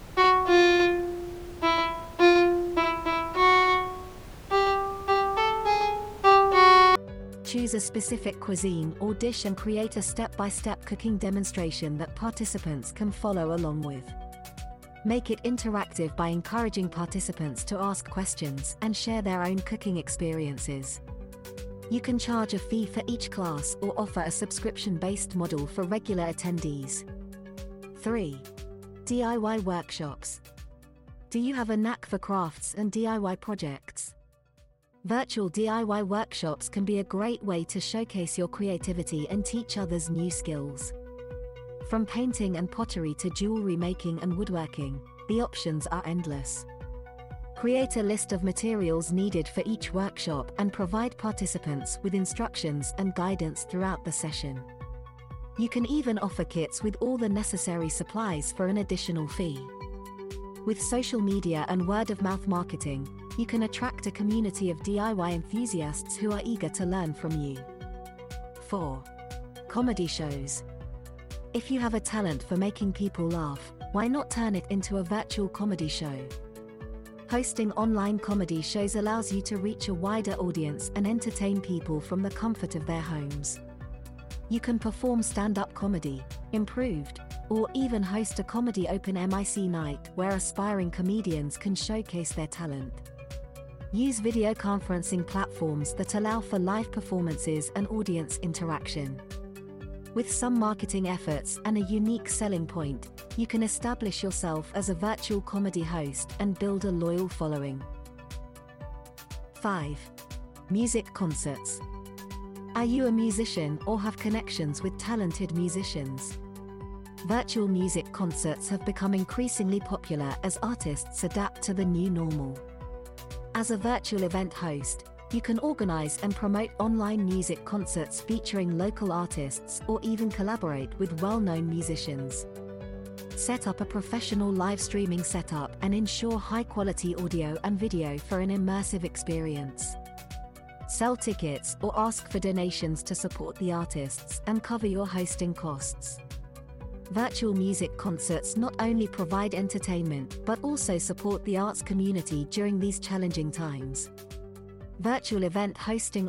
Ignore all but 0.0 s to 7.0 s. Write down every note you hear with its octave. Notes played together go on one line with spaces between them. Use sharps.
F#4
F4
E4
F4
E4
E4
F#4
G4
G4
A4
G#4
G4
F#4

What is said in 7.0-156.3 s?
Choose a specific cuisine or dish and create a step-by-step cooking demonstration that participants can follow along with. Make it interactive by encouraging participants to ask questions and share their own cooking experiences. You can charge a fee for each class or offer a subscription-based model for regular attendees. 3. DIY workshops. Do you have a knack for crafts and DIY projects? Virtual DIY workshops can be a great way to showcase your creativity and teach others new skills. From painting and pottery to jewelry making and woodworking, the options are endless. Create a list of materials needed for each workshop and provide participants with instructions and guidance throughout the session. You can even offer kits with all the necessary supplies for an additional fee. With social media and word of mouth marketing, you can attract a community of DIY enthusiasts who are eager to learn from you. 4. Comedy shows. If you have a talent for making people laugh, why not turn it into a virtual comedy show? Hosting online comedy shows allows you to reach a wider audience and entertain people from the comfort of their homes. You can perform stand up comedy, improv, or even host a comedy open MIC night where aspiring comedians can showcase their talent. Use video conferencing platforms that allow for live performances and audience interaction. With some marketing efforts and a unique selling point, you can establish yourself as a virtual comedy host and build a loyal following. 5. Music concerts. Are you a musician or have connections with talented musicians? Virtual music concerts have become increasingly popular as artists adapt to the new normal. As a virtual event host, you can organize and promote online music concerts featuring local artists or even collaborate with well known musicians. Set up a professional live streaming setup and ensure high quality audio and video for an immersive experience. Sell tickets or ask for donations to support the artists and cover your hosting costs. Virtual music concerts not only provide entertainment but also support the arts community during these challenging times. Virtual event hosting